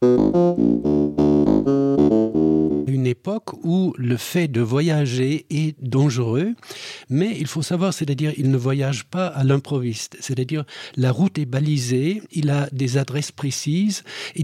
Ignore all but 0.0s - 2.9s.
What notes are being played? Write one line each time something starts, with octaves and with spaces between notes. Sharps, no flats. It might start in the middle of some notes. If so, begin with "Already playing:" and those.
B2
G#1
F3
A#1
D2
D2
G#1
C#3
D2
A2
D#2
D2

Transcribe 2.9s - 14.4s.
une époque où le fait de voyager est dangereux, mais il faut savoir, c'est-à-dire il ne voyage pas à l'improviste, c'est-à-dire la route est balisée, il a des adresses précises, et